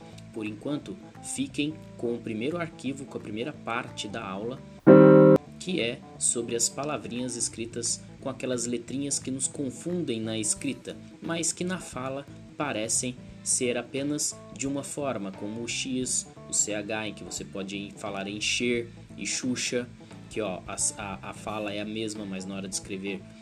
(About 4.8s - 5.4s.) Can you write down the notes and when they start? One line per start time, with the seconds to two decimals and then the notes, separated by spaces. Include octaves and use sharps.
4.87 D#3 G3 C4